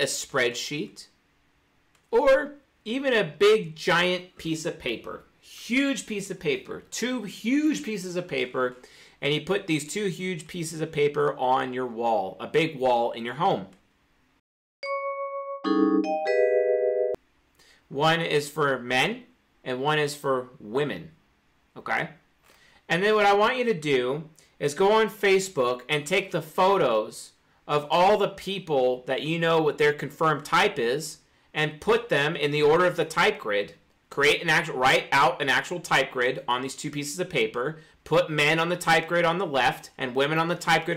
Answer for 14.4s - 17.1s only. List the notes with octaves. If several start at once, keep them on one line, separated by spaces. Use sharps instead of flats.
C#5 C#6
G3 C#4 D#4 E4 G#4 A4
D#5 G5
G4 G#4 B4 D#5 F5